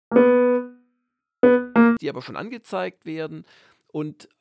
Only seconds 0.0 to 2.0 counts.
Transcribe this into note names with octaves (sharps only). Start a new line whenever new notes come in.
A#3
B3
B3
A#3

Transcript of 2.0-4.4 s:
die aber schon angezeigt werden. Und